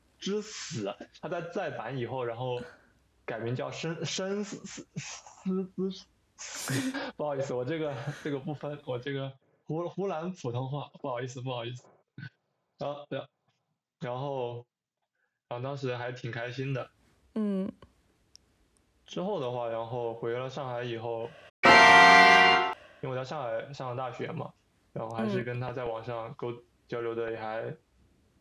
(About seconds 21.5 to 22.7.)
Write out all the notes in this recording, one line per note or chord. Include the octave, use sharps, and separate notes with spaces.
F#4 G4 A#4 E5 F5 A5 C6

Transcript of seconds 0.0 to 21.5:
之死》，它在再版以后，然后改名叫《生生死死死死》。不好意思，我这个这个不分，我这个。湖湖南普通话，不好意思，不好意思。然后，然后当时还挺开心的。嗯。之后的话，然后回了上海以后，